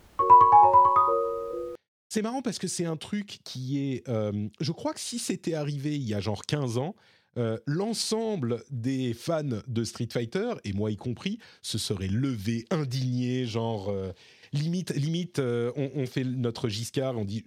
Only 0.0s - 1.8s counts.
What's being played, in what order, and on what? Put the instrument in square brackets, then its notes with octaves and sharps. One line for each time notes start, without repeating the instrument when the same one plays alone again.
[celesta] F#4 A#4 C#5 C#6
B5
C#6
G#5
F#4 C#5 A#5
B5
C#6
D#6
F4 A#4 C#5
F4 B4